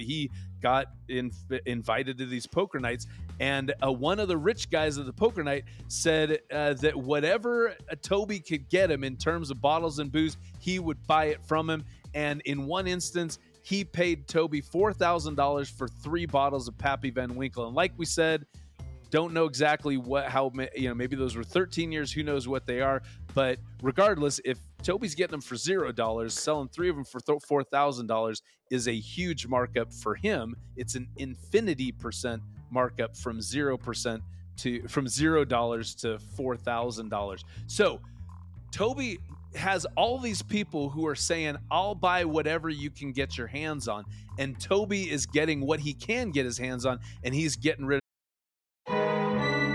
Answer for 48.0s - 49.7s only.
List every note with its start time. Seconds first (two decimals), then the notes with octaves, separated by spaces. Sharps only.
48.88 D#3 G#3 B4
49.36 C#2 D4 B6